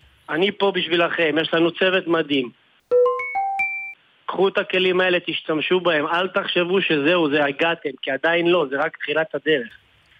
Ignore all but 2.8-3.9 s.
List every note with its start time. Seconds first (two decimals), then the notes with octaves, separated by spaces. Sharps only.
2.91 B4
3.06 C6
3.19 C#7
3.35 G5
3.59 D7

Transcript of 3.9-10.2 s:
קחו את הכלים האלה, תשתמשו בהם, אל תחשבו שזהו, זה הגעתם, כי עדיין לא, זה רק תחילת הדרך.